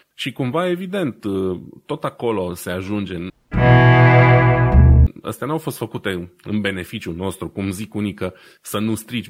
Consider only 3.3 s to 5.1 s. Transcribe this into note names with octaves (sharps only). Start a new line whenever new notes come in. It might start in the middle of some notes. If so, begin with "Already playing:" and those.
A#1 B2 E3
E1 D2